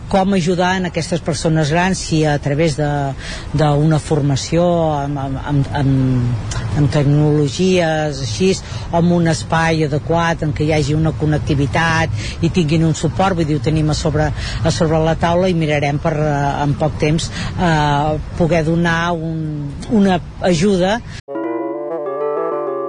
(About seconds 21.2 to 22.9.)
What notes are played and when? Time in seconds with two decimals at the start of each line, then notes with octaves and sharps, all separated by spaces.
21.28 C#3
21.35 E4
21.44 A#2 F4
21.60 C#3
21.74 D3
21.90 E3
21.98 D3
22.06 C#3 G4
22.17 D3 A4
22.37 E3 G4
22.52 D3 F4
22.67 C#3 G4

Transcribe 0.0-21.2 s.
com ajudar en aquestes persones grans si a través d'una formació amb, amb, amb, amb tecnologies així o amb un espai adequat en què hi hagi una connectivitat i tinguin un suport, vull dir, ho tenim a sobre, a sobre la taula i mirarem per en poc temps eh, poder donar un, una ajuda